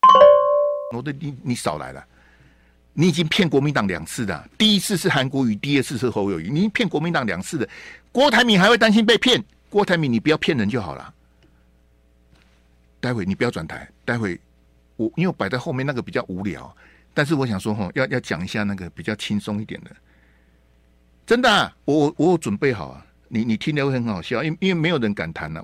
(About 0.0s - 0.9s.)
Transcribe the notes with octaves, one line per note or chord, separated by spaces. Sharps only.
C6
C#6
C5
D5